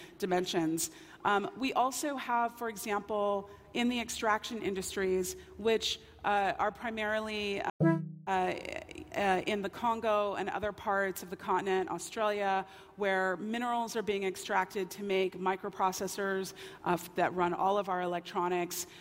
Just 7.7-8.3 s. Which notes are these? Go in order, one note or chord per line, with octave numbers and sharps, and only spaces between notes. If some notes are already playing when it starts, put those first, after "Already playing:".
D#3 F#3 E4